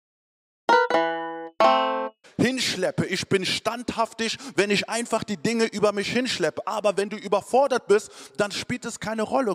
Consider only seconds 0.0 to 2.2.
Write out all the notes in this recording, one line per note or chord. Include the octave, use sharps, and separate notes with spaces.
A#4 B4
E3 B4
A3 C4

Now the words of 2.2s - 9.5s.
hinschleppe. Ich bin standhaftig, wenn ich einfach die Dinge über mich hinschleppe. Aber wenn du überfordert bist, dann spielt es keine Rolle.